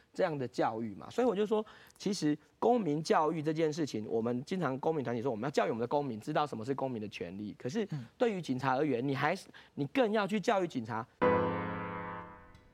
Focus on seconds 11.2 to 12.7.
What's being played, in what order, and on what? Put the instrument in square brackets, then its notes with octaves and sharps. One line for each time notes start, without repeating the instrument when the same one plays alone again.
[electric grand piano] F2 G#2 [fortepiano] B4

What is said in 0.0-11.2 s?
这样的教育嘛，所以我就说，其实公民教育这件事情，我们经常公民团体说我们要教育我们的公民知道什么是公民的权利，可是对于警察而言，你还是你更要去教育警察